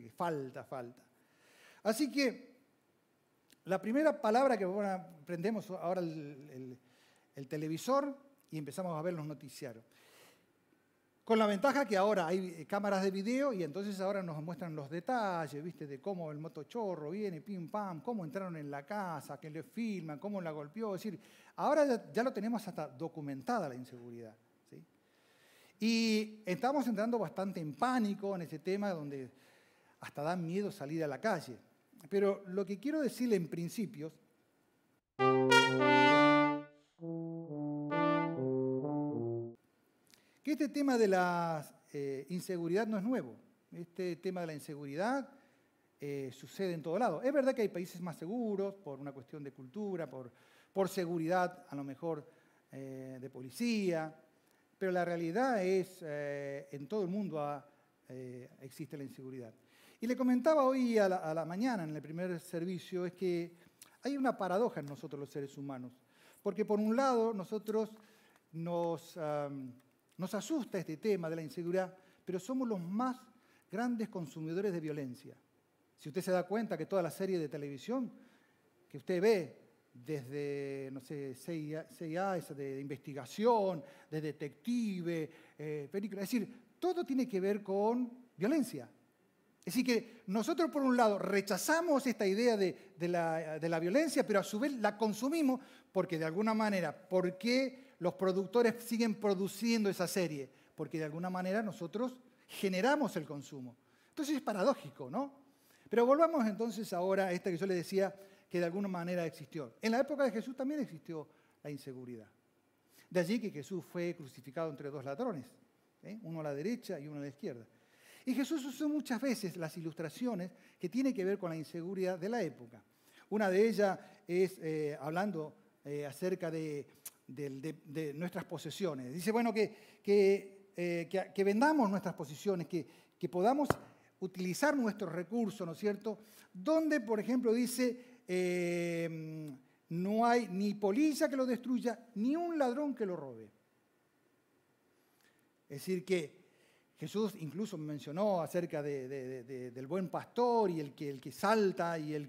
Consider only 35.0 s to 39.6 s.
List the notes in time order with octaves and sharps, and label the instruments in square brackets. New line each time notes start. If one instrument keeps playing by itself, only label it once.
[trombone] C3 [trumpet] G4
[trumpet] A#4
[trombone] C3
[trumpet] D4
[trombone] D3
E3
D3
[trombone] E3 [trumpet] D4
[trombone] C3
D3
A#2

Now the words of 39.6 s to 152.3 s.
que este tema de la eh, inseguridad no es nuevo. Este tema de la inseguridad eh, sucede en todo lado. Es verdad que hay países más seguros por una cuestión de cultura, por, seguridad a lo mejor eh, de policía, pero la realidad es, eh, en todo el mundo existe la inseguridad. Y le comentaba hoy a la, mañana en el primer servicio, es que hay una paradoja en nosotros los seres humanos, porque por un lado nosotros nos, nos asusta este tema de la inseguridad, pero somos los más grandes consumidores de violencia. Si usted se da cuenta que toda la serie de televisión que usted ve, desde, no sé, CIA, de, investigación, de detective, eh, películas, es decir, todo tiene que ver con violencia. Es decir, que nosotros por un lado rechazamos esta idea de, la, de, la, violencia, pero a su vez la consumimos porque de alguna manera, ¿por qué los productores siguen produciendo esa serie? Porque de alguna manera nosotros generamos el consumo. Entonces es paradójico, ¿no? Pero volvamos entonces ahora a esta que yo le decía que de alguna manera existió. En la época de Jesús también existió la inseguridad. De allí que Jesús fue crucificado entre dos ladrones, ¿eh? uno a la derecha y uno a la izquierda. Y Jesús usó muchas veces las ilustraciones que tienen que ver con la inseguridad de la época. Una de ellas es eh, hablando eh, acerca de, nuestras posesiones. Dice, bueno, que, que, vendamos nuestras posesiones, que, que podamos utilizar nuestros recursos, ¿no es cierto? Donde, por ejemplo, dice, eh, no hay ni policía que lo destruya, ni un ladrón que lo robe. Es decir, que Jesús incluso mencionó acerca del buen pastor y el que, el que salta y el